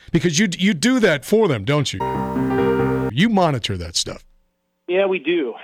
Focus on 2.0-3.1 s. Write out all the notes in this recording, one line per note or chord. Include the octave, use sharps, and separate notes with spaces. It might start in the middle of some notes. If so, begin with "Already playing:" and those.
Already playing: C2 G3 A#5
C2
C3
G4
C2 A#4
C2